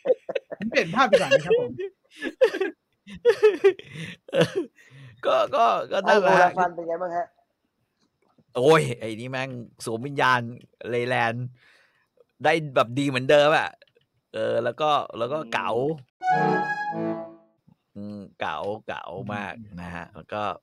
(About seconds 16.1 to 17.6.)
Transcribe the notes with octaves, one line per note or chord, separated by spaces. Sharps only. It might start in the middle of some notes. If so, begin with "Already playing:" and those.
F#5
D#3 F#3 A3 G#5
G#5
G#5
A2 E3 A3